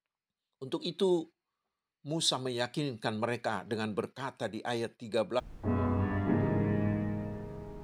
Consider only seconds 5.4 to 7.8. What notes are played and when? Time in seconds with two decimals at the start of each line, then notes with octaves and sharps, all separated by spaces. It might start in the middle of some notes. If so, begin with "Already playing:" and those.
5.64 B1 F#2 B2 G#3 B3
5.95 G2
6.26 G#2 C#3 E3 G3 A#3 D#4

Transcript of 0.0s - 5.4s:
Untuk itu, Musa meyakinkan mereka dengan berkata di ayat 13